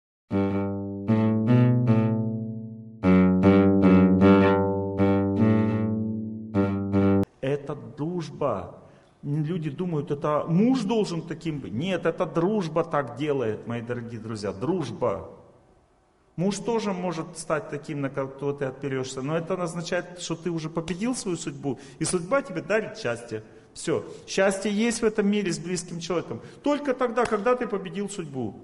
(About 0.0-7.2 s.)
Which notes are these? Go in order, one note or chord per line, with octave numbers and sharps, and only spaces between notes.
G2
A2
B2
A2
F#2
G2
F#2
G2
G2
A2
G2
G2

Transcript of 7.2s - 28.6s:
Это дружба. Люди думают, это муж должен таким быть. Нет, это дружба так делает, мои дорогие друзья. Дружба. Муж тоже может стать таким, на кого ты оперешься, но это означает, что ты уже победил свою судьбу, и судьба тебе дарит счастье. Все. Счастье есть в этом мире с близким человеком. Только тогда, когда ты победил судьбу.